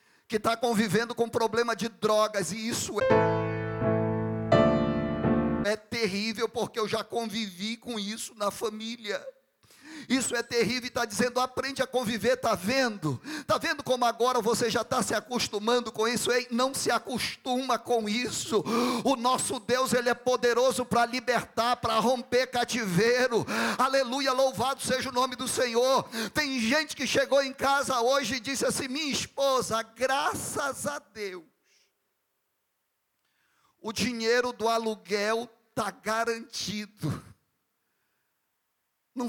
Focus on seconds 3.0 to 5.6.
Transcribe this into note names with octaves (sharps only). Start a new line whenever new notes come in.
C5
A2 E3 A3 A4 B4
A2 E3 A3
D#2 D3 F3 A3 D5 E5
D#2 D3 F3 A3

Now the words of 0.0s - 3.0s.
que está convivendo com problema de drogas, e isso